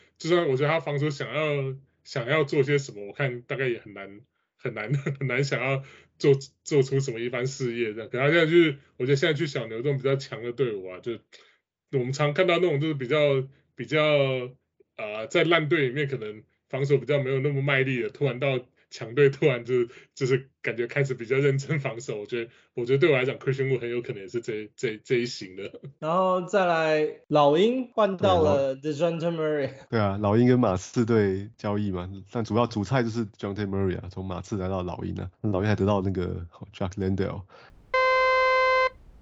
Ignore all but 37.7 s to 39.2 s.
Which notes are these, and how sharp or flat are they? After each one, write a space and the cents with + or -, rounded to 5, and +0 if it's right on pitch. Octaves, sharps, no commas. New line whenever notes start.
C5 -20